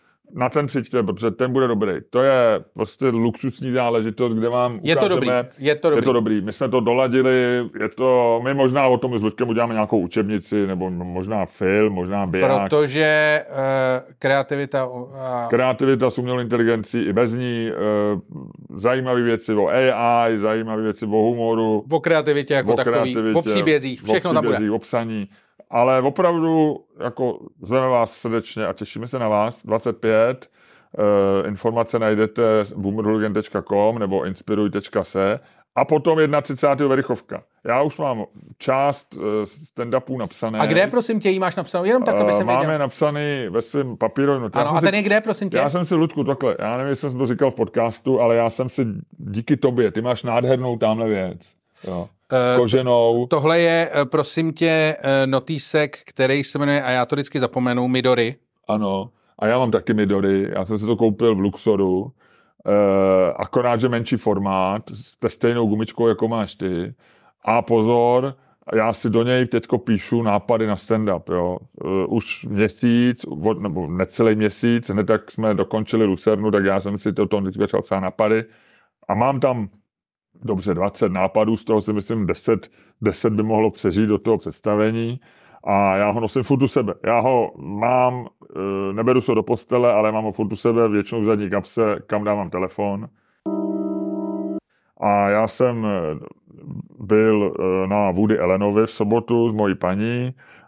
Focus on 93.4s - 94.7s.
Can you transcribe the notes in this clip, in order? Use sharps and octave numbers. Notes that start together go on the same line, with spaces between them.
G3 D#4 E4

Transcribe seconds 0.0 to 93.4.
Na ten přijďte, protože ten bude dobrý. To je prostě luxusní záležitost, kde vám Je to dobrý, je to dobrý. Je to dobrý. My jsme to doladili, je to, my možná o tom s Ludkem uděláme nějakou učebnici, nebo možná film, možná biják. Protože uh, kreativita a Kreativita s umělou inteligencí i bez ní, e, zajímavé věci o AI, zajímavé věci o humoru, o kreativitě jako o takový, kreativitě, o příbězích, všechno o tam bude. příbězích, o psaní. Ale opravdu jako zveme vás srdečně a těšíme se na vás. 25. E, informace najdete boomerhulgen.com nebo inspiruj.se a potom 31. Verichovka. Já už mám část e, stand-upů napsané. A kde, prosím tě, jí máš napsanou? Jenom tak, aby E, jsem Máme věděl. napsaný ve svém notu. Já Ano, a si- ten je kde, prosím tě? já jsem si, Ludku, takhle, já nevím, jestli jsem to říkal v podcastu, ale já jsem si díky tobě, ty máš nádhernou tamhle věc. Jo. Eh, Koženou. Tohle je, eh, prosím tě, eh, notýsek, který se jmenuje, a já to vždycky zapomenu, Midori. Ano. A já mám taky Midori, já jsem si to koupil v Luxoru, e, akorát, že menší formát, se stejnou gumičkou, jako máš ty. A pozor, já si do něj teďko píšu nápady na stand-up, jo. E, už měsíc, od, nebo necelý měsíc, hned tak jsme dokončili Lucernu, tak já jsem si toto teď začal psát nápady. A mám tam dobře 20 nápadů, z toho si myslím 10, 10 by mohlo přežít do toho představení a já ho nosím furt u sebe. Já ho mám, eh, neberu se do postele, ale mám ho furt u sebe, většinou v zadní kapse, kam dávám telefon.